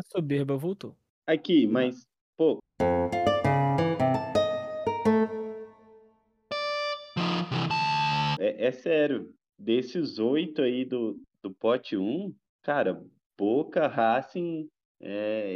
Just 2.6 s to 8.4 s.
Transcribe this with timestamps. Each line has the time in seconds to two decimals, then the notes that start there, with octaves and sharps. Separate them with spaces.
2.80 F2
3.12 F4
3.27 D5
3.44 C#3
3.78 E3
4.00 C3
4.14 A5
4.35 D#5
4.87 A#4
5.05 A3
6.52 D5
7.17 F3 D#4
7.52 C3 E3
7.70 D2 A5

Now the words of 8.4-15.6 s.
é, é sério. Desses oito aí do, do pote 1, cara, Boca, Racing, é,